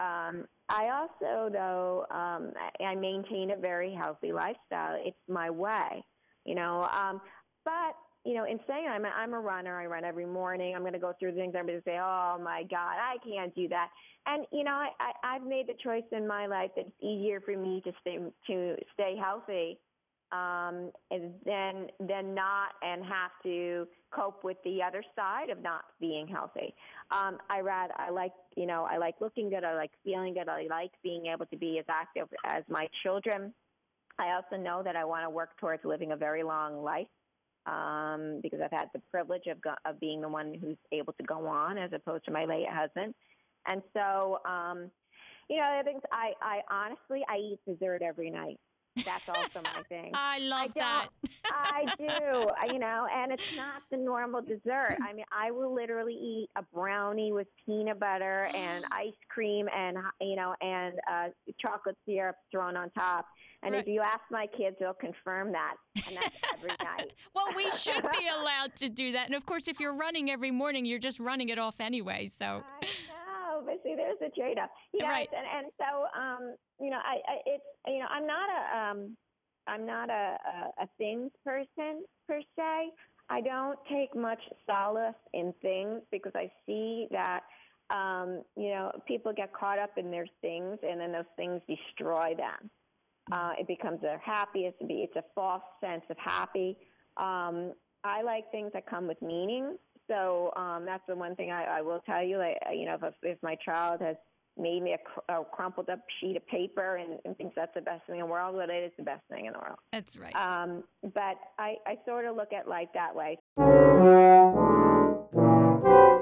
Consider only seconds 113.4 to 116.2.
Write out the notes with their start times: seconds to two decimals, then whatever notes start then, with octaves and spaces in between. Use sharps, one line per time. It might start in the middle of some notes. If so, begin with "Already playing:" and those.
113.59 C2 D3 C#4
113.96 F#3
114.53 B1 E3 G#3 A3 D4
115.34 A#2 C#3 E3
115.83 B1 F#2 F#3 G4 B4 C5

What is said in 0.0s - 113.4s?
Um, I also, though, um, I maintain a very healthy lifestyle. It's my way, you know. Um, but you know, in saying I'm a, I'm a runner, I run every morning. I'm going to go through things. I'm going to say, "Oh my God, I can't do that." And you know, I, I I've made the choice in my life that it's easier for me to stay to stay healthy um, and then then not and have to cope with the other side of not being healthy. Um, I read I like you know I like looking good. I like feeling good. I like being able to be as active as my children. I also know that I want to work towards living a very long life um, because I've had the privilege of, go- of being the one who's able to go on as opposed to my late husband. And so, um, you know, I think I, I honestly, I eat dessert every night. That's also my thing. I love I that. I do, you know, and it's not the normal dessert. I mean, I will literally eat a brownie with peanut butter and ice cream and you know and uh, chocolate syrup thrown on top. And right. if you ask my kids, they'll confirm that, and that's every night. well, we should be allowed to do that. And of course, if you're running every morning, you're just running it off anyway. So. I know, but see, there's a trade-off. You know, right. and, and so um, you know, I, I it's you know, I'm not a um, I'm not a, a, a things person per se. I don't take much solace in things because I see that um, you know people get caught up in their things and then those things destroy them. Uh, it becomes their happiest. It's a false sense of happy. Um, I like things that come with meaning. So um, that's the one thing I, I will tell you. Like, you know, if, if my child has made me a, cr- a crumpled up sheet of paper and, and thinks that's the best thing in the world, but it is the best thing in the world. That's right. Um, but I, I sort of look at life that way.